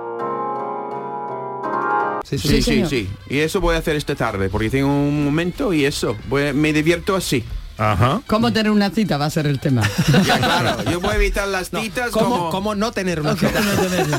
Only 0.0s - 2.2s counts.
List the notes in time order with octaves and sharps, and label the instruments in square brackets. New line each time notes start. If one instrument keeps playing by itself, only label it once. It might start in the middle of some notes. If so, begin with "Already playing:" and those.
Already playing: [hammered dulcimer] A#2 F3 A#3
C#3 G#3 C4
C#3 G3
C#3 G3
C3 G3
C#3 F3 G#3 C4 D#4
C#4 F4
G4 A#4
G#4 C5
A#2 F3 G#3 G4 A#4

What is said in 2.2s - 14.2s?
Sí, sí, Sí, Sí. Y eso voy a hacer esta tarde, porque tengo un momento y eso. Voy a- me divierto así. Ajá. ¿Cómo tener una cita va a ser el tema? Ya, claro, yo voy a evitar las citas ¿Cómo, como... cómo no tener una cita?